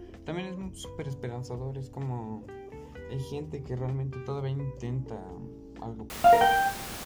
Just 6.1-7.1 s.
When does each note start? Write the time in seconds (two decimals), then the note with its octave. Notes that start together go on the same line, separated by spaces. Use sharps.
6.24 F5
6.33 A#4
6.41 G5